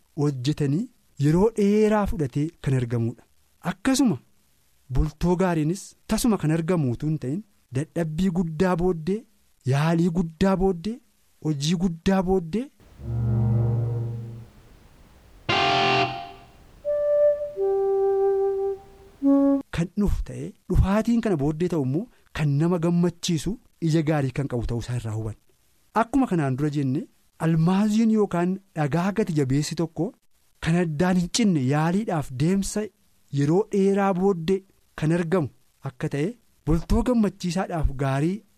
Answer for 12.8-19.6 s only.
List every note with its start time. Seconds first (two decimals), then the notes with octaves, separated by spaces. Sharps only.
13.00 C#2 A#2
15.49 F4 G4
16.86 D5
17.57 G4
19.22 C#4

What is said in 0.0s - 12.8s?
hojjetanii yeroo dheeraa fudhatee kan argamudha akkasuma bultoo gaariinis tasuma kan argamuutu hin ta'in dadhabbii guddaa booddee yaalii guddaa booddee hojii guddaa booddee